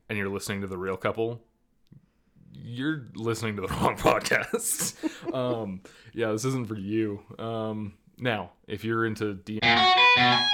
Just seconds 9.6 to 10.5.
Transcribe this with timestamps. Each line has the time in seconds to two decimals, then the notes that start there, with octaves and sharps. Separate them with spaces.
9.63 A#2
9.77 F#4
9.98 B4
10.17 B2
10.32 G#5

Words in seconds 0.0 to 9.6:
and you're listening to the Real Couple, you're listening to the wrong podcast. um, yeah, this isn't for you. Um, now, if you're into D